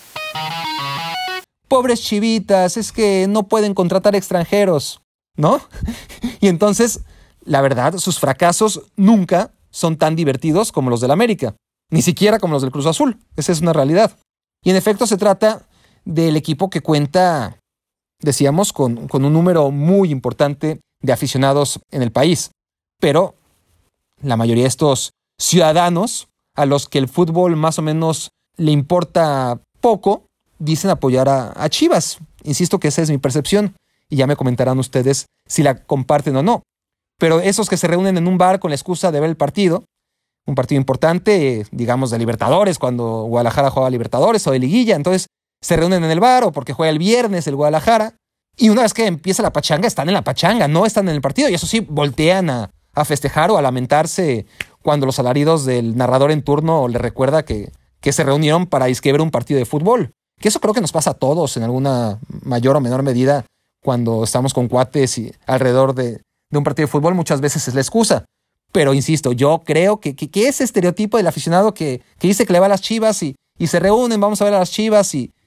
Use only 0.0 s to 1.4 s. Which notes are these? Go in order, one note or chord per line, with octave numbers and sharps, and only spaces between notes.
D#5
D#3
E3
D#4
C#3
E3
F#5
F#4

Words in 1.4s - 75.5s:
pobres chivitas, es que no pueden contratar extranjeros, ¿no? y entonces, la verdad, sus fracasos nunca son tan divertidos como los del América ni siquiera como los del Cruz Azul. Esa es una realidad. Y en efecto se trata del equipo que cuenta, decíamos, con un número muy importante de aficionados en el país. Pero la mayoría de estos ciudadanos a los que el fútbol más o menos le importa poco, dicen apoyar a, Chivas. Insisto que esa es mi percepción y ya me comentarán ustedes si la comparten o no. Pero esos que se reúnen en un bar con la excusa de ver el partido, un partido importante, digamos, de Libertadores, cuando Guadalajara juega Libertadores o de Liguilla. Entonces se reúnen en el bar o porque juega el viernes el Guadalajara. Y una vez que empieza la pachanga, están en la pachanga, no están en el partido. Y eso sí, voltean a, festejar o a lamentarse cuando los alaridos del narrador en turno le recuerda que, que se reunieron para ver un partido de fútbol. Que eso creo que nos pasa a todos en alguna mayor o menor medida cuando estamos con cuates y alrededor de, de un partido de fútbol, muchas veces es la excusa. Pero insisto, yo creo que, que, ese estereotipo del aficionado que, que, dice que le va a las chivas y, y se reúnen, vamos a ver a las chivas y,